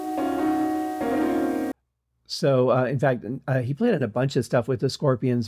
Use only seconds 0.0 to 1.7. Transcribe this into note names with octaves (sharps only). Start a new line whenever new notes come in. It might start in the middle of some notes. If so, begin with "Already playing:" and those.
Already playing: D#4 F#4
C#4 F4
D#4 F#4
A#3 C#4
C4 D#4
C#4 F4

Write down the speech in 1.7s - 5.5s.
So, uh, in fact, uh, he played on a bunch of stuff with the Scorpions,